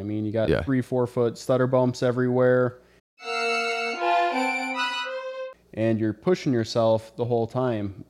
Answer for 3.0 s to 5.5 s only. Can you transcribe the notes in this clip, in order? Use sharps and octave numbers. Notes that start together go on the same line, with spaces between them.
A#3 F#5 E6 F6 C7 C#7
F4 B4 G#5 A5
C4 F#5 A5 D7
B5 D#6 E6 F#6
C5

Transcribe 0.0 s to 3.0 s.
I mean, you got Yeah. three, four foot stutter bumps everywhere,